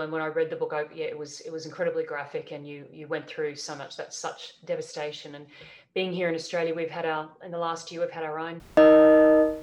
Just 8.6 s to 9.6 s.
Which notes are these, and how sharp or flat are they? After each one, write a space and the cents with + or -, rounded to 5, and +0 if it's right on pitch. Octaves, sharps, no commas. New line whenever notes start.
D#4 +15 A#4 +5 D#5 -15